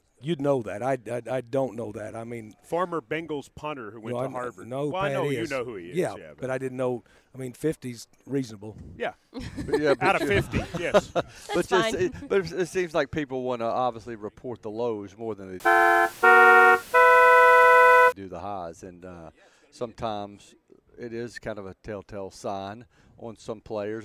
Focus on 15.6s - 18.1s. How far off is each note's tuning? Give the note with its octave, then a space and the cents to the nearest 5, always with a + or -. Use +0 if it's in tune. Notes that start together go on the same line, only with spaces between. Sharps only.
F4 -25 A4 -5 G5 -35
B3 -30 F#4 +0 A#4 +0
B4 +20 E5 +0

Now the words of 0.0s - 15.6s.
you'd know that. I, I, I don't know that. I mean, Former Bengals punter who went you know, to I Harvard. know well, I know is. you know who he is. Yeah, Yeah, but I didn't know. I mean, 50's reasonable. yeah, But yeah, but out of fifty, yes. but just fine. it, but it seems like people want to obviously report the lows more than they